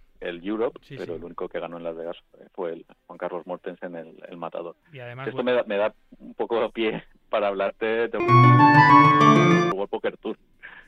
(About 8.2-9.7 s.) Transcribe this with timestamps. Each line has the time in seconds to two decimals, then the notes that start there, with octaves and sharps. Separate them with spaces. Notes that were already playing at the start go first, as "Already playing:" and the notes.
Already playing: F4
8.28 B2 C#6
8.44 D4
8.59 D3 A5
8.74 D3 B5
8.89 D3 C#6
9.04 D3
9.20 A3 D6
9.36 F3
9.51 F4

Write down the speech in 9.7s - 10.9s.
World Poker Tour.